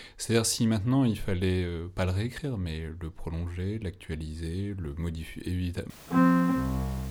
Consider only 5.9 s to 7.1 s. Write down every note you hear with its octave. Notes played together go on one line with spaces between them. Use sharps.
F3 C4
C2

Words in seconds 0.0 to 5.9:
C'est-à-dire si maintenant il fallait euh, pas le réécrire, mais le prolonger, l'actualiser, le modifier,